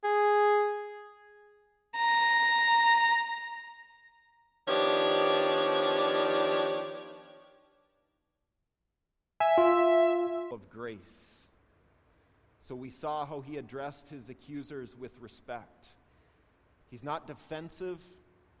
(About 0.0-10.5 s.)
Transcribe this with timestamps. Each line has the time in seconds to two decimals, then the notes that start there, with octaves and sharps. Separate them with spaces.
0.04 G#4
1.97 A#5
4.67 D#3 F3 B3 D4 G4 C#5
9.40 E5 G#5
9.58 F4